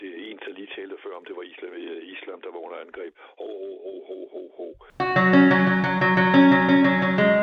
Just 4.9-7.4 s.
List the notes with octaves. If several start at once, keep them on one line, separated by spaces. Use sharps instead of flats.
F#4
F#3
C#4
F#3
F#3
F#3
F#3
F#3
C#4
F#3
C#4
F#3
F#3
G#3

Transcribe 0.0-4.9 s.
det er en, der lige talte før, om det var islam, øh, islam der var under angreb. Ho, ho, ho, ho, ho, ho.